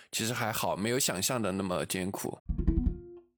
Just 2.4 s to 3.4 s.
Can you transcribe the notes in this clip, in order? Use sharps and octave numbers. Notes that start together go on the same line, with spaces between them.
A#3
F4
E4
B3
F4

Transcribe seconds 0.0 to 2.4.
其实还好，没有想象的那么艰苦。